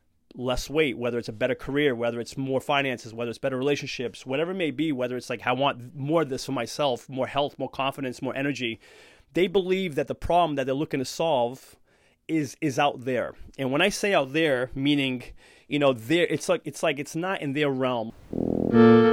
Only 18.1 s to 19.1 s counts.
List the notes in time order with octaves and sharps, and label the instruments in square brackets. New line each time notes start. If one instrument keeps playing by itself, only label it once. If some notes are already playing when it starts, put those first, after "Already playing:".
[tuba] E1
[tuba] A#2 [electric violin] A#3 A4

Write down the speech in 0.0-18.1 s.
less weight, whether it's a better career, whether it's more finances, whether it's better relationships, whatever it may be, whether it's like I want more of this for myself, more health, more confidence, more energy, they believe that the problem that they're looking to solve is is out there. And when I say out there, meaning you know, there it's like it's like it's not in their realm.